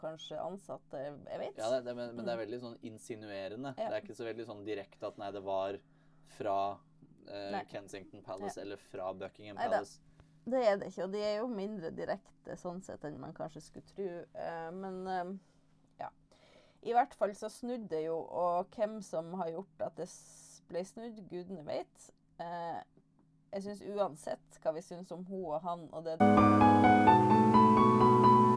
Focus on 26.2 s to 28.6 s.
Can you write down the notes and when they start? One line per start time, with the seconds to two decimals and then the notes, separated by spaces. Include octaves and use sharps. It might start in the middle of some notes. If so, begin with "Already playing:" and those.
Already playing: G#2 G#3 B3 D5 F#5
26.37 G#2 D6
26.60 B3 G#5
26.84 G#2 F#5
27.07 B2 A5
27.30 A3 A5
27.53 A3 B5
27.77 B2 C#6
28.00 B2 B5
28.24 A3 B5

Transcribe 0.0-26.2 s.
kanskje ansatte. Jeg vet Ja, det, det, men, men det er veldig sånn insinuerende. Ja. Det er ikke så veldig sånn direkte at nei, det var fra eh, Kensington Palace eller fra Buckingham. Palace. Det er det ikke, og de er jo mindre direkte sånn sett enn man kanskje skulle tro. Eh, men eh, ja. I hvert fall så snudde det jo, og hvem som har gjort at det ble snudd, gudene vet. Eh, jeg syns uansett hva vi syns om hun og han og det